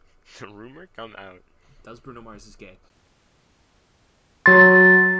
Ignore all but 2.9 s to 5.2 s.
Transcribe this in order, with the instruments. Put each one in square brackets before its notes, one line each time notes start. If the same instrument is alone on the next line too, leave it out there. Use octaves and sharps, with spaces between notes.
[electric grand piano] F#3 C6 [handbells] A6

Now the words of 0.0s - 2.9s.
the rumor come out. Does Bruno Mars is gay?